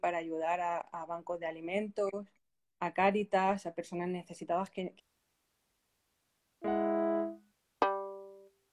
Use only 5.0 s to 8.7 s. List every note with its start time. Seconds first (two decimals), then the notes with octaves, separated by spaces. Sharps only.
6.64 G#3 E4 F#5
7.82 G3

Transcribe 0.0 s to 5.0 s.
para ayudar a, bancos de alimentos, a Cáritas, a personas necesitadas que,